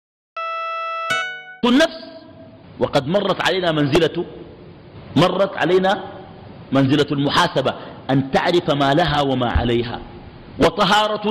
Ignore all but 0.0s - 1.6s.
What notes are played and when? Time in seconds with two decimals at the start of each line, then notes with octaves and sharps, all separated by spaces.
0.37 E5
1.10 F#5